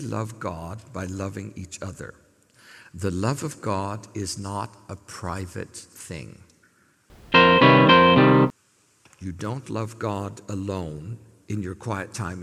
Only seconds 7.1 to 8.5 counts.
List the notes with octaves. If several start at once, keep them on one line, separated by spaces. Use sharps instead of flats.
F2 A#4 C5
C3 D#3 G3 B4 C#5
F2 A#4 C5
C3 D#3 G3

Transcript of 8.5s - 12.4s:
You don't love God alone in your quiet time